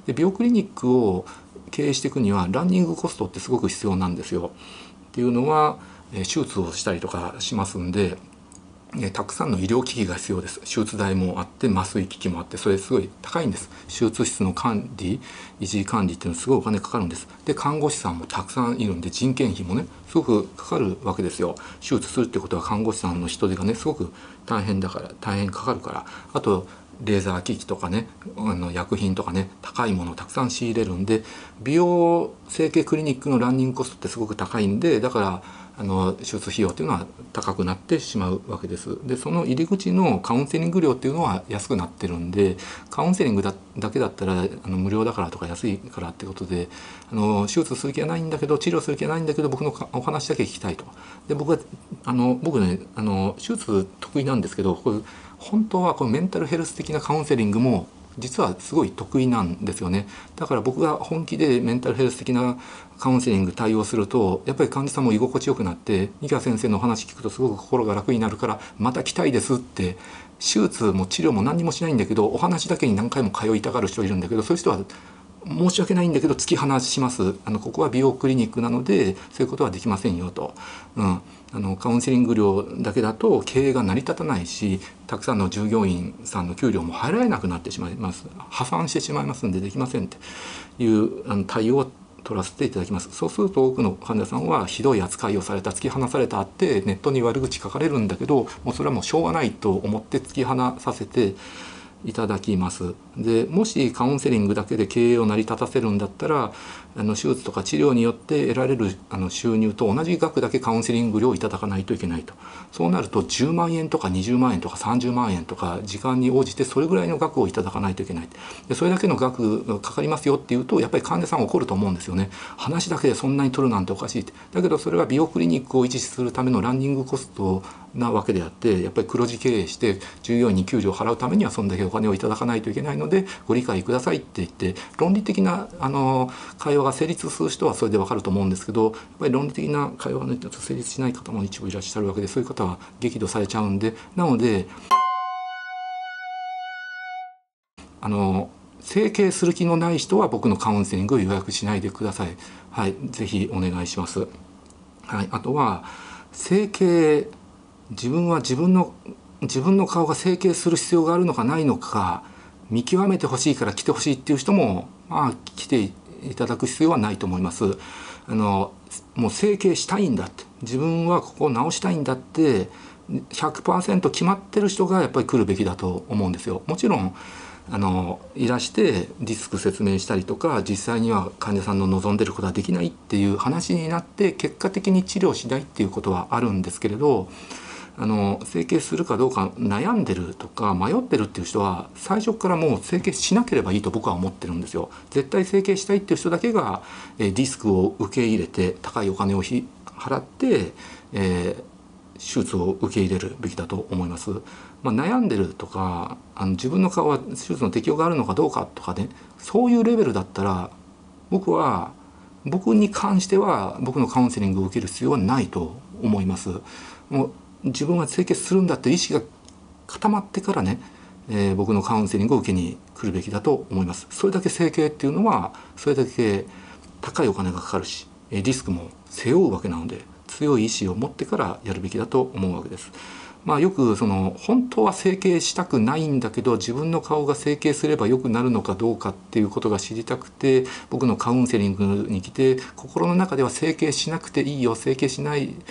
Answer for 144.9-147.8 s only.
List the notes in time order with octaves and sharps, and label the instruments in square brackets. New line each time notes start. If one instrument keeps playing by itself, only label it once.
[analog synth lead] F#5 [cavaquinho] C6